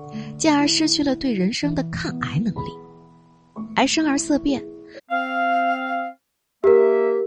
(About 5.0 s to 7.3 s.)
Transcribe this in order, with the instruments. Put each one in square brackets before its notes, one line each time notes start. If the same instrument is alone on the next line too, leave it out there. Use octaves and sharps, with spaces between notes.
[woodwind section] C4 F5
[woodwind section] A#3 E5 [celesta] G4 A#4